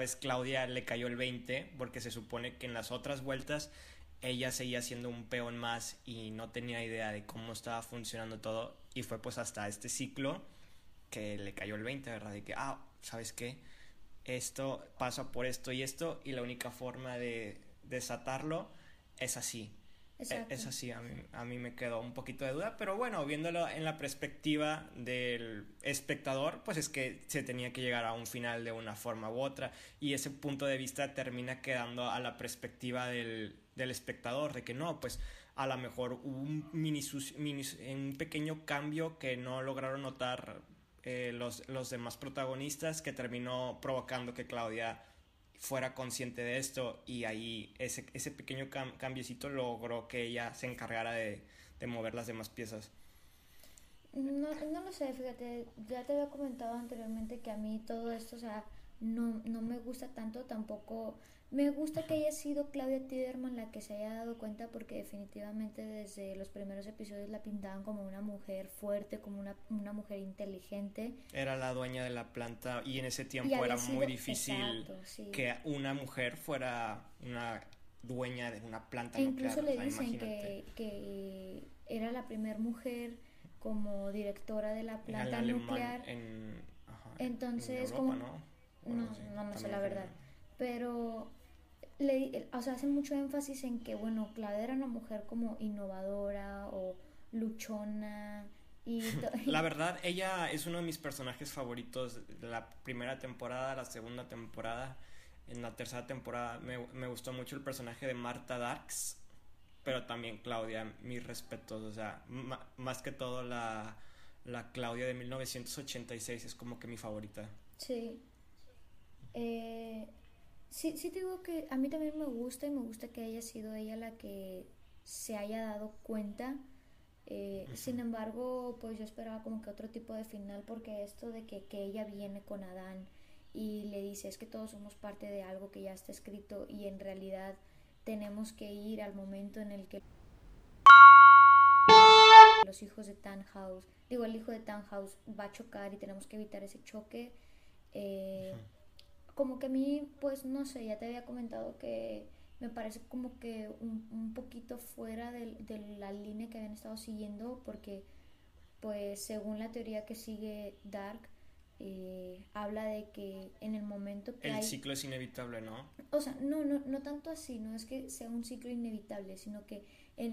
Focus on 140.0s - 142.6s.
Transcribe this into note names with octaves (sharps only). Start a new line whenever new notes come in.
C#6 F6
A4